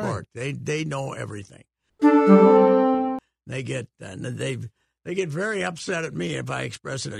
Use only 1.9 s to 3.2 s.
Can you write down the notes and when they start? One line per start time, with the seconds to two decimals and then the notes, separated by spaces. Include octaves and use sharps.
2.02 D4 A4
2.27 G3
2.39 C4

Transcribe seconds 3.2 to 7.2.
They get and they they get very upset at me if I express it.